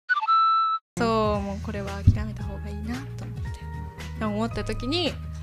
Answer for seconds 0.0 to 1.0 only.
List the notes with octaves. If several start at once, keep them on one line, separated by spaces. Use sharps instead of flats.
F#6
D6
A5
E6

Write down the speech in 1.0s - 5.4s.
そうもうこれは諦めた方がいいなと思って。思った時に